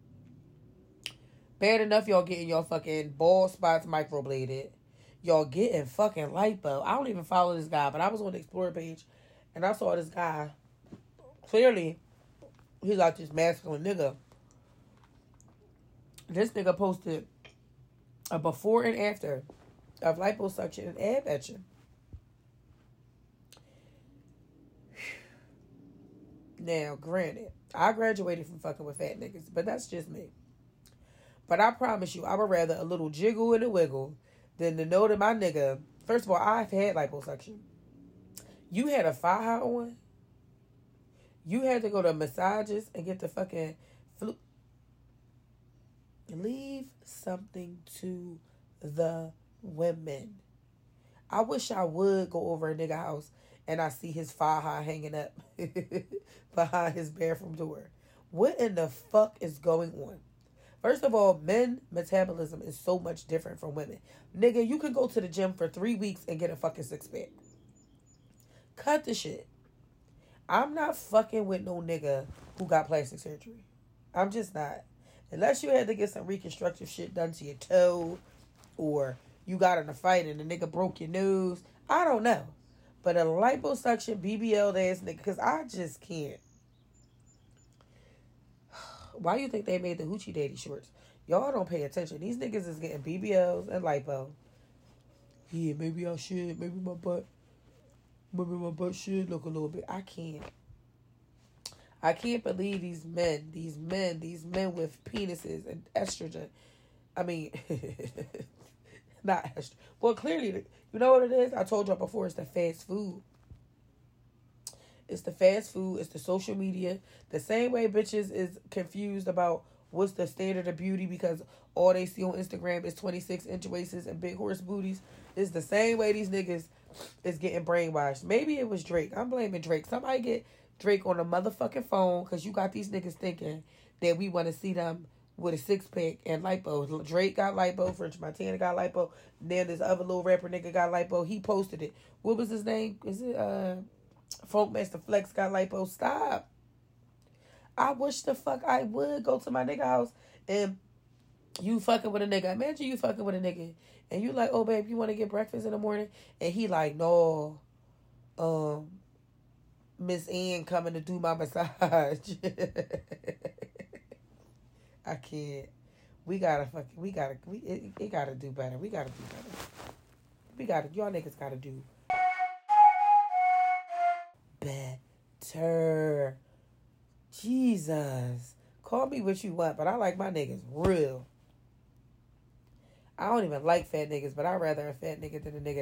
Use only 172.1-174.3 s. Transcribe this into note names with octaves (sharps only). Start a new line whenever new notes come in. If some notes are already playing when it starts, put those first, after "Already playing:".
Already playing: F#5
G#5
F#5
G#5
F#5
F5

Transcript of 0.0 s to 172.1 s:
Bad enough y'all getting your fucking bald spots microbladed. Y'all getting fucking lipo. I don't even follow this guy, but I was on the Explorer page and I saw this guy. Clearly, he's like this masculine nigga. This nigga posted a before and after of liposuction and ab etching. Now, granted, I graduated from fucking with fat niggas, but that's just me. But I promise you, I would rather a little jiggle and a wiggle than to know that my nigga. First of all, I've had liposuction. You had a faja on. You had to go to massages and get the fucking flu. Leave something to the women. I wish I would go over a nigga house and I see his faja hanging up behind his bathroom door. What in the fuck is going on? First of all, men metabolism is so much different from women. Nigga, you could go to the gym for three weeks and get a fucking six pack. Cut the shit. I'm not fucking with no nigga who got plastic surgery. I'm just not. Unless you had to get some reconstructive shit done to your toe, or you got in a fight and the nigga broke your nose. I don't know. But a liposuction BBL ass nigga, because I just can't. Why do you think they made the Hoochie Daddy shorts? Y'all don't pay attention. These niggas is getting BBLs and lipo. Yeah, maybe I should. Maybe my butt. Maybe my butt should look a little bit. I can't. I can't believe these men, these men, these men with penises and estrogen. I mean, not estrogen. Well, clearly, you know what it is? I told y'all before, it's the fast food. It's the fast food. It's the social media. The same way bitches is confused about what's the standard of beauty because all they see on Instagram is 26 inch waists and big horse booties. It's the same way these niggas is getting brainwashed. Maybe it was Drake. I'm blaming Drake. Somebody get Drake on a motherfucking phone because you got these niggas thinking that we want to see them with a six pack and lipo. Drake got lipo, French Montana got lipo. Then this other little rapper nigga got lipo. He posted it. What was his name? Is it uh Funkmaster Flex got lipo? Stop. I wish the fuck I would go to my nigga house and you fucking with a nigga. Imagine you fucking with a nigga and you like, oh babe, you want to get breakfast in the morning? And he like, no, um, Miss Ann coming to do my massage. I can't. We gotta fucking. We gotta. We it, it, gotta do better. We gotta do better. We gotta. Y'all niggas gotta do